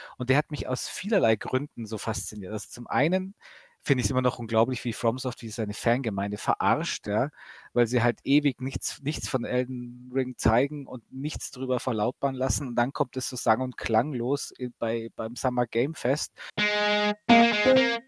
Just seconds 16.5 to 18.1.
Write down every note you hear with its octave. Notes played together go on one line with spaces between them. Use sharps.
G#3
G#3 A#3
A#3
G#3
C4
A#3